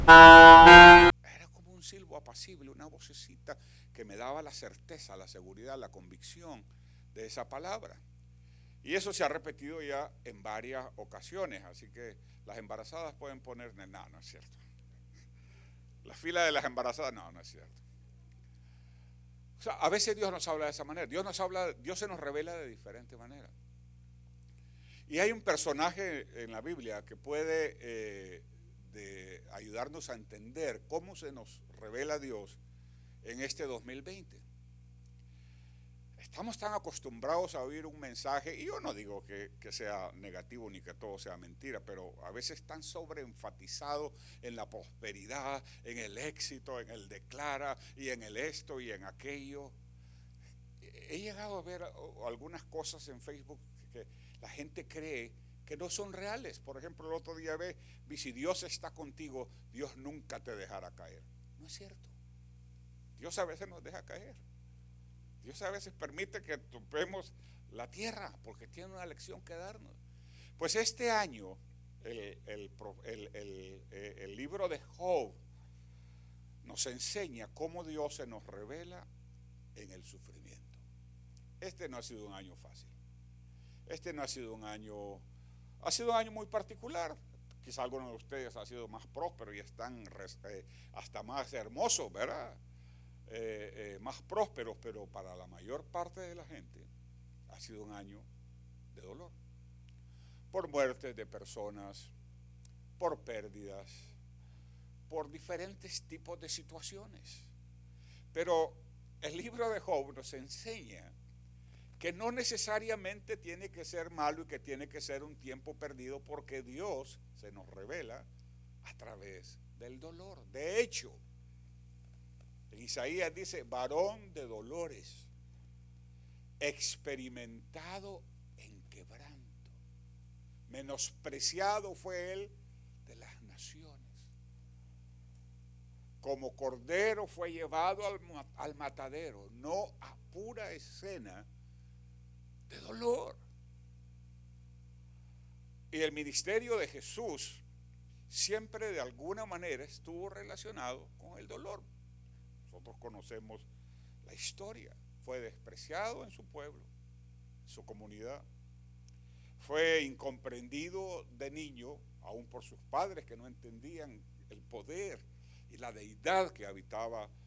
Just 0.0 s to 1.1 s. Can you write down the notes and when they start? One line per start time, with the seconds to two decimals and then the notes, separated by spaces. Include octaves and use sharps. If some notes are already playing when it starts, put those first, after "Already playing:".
0.09 E3
0.66 F3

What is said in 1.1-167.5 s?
era como un silbo apacible, una vocecita que me daba la certeza, la seguridad, la convicción de esa palabra. Y eso se ha repetido ya en varias ocasiones, así que las embarazadas pueden poner, no, no es cierto. La fila de las embarazadas, no, no es cierto. A veces Dios nos habla de esa manera, Dios nos habla, Dios se nos revela de diferente manera. Y hay un personaje en la Biblia que puede eh, ayudarnos a entender cómo se nos revela Dios en este 2020. Estamos tan acostumbrados a oír un mensaje, y yo no digo que, sea negativo ni que todo sea mentira, pero a veces tan sobreenfatizado en la prosperidad, en el éxito, en el declara y en el esto y en aquello. He llegado a ver algunas cosas en Facebook que la gente cree que no son reales. Por ejemplo, el otro día ve, si Dios está contigo, Dios nunca te dejará caer. No es cierto. Dios a veces nos deja caer. Dios a veces permite que topemos la tierra porque tiene una lección que darnos. Pues este año el, el, libro de Job nos enseña cómo Dios se nos revela en el sufrimiento. Este no ha sido un año fácil. Este no ha sido un año, ha sido un año muy particular. Quizá algunos de ustedes ha sido más próspero y están eh, hasta más hermosos, ¿verdad? Eh, eh, más prósperos, pero para la mayor parte de la gente ha sido un año de dolor. Por muertes de personas, por pérdidas, por diferentes tipos de situaciones. Pero el libro de Job nos enseña que no necesariamente tiene que ser malo y que tiene que ser un tiempo perdido porque Dios se nos revela a través del dolor. De hecho, Isaías dice, varón de dolores, experimentado en quebranto, menospreciado fue él de las naciones. Como cordero fue llevado al, matadero, no a pura escena de dolor. Y el ministerio de Jesús siempre de alguna manera estuvo relacionado con el dolor. Nosotros conocemos la historia. Fue despreciado en su pueblo, en su comunidad. Fue incomprendido de niño, aún por sus padres que no entendían el poder y la deidad que habitaba